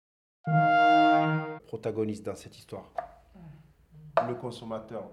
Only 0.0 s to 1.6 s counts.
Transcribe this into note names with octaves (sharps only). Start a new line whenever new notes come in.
D#3 F5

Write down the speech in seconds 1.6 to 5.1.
protagonistes dans cette histoire. Le consommateur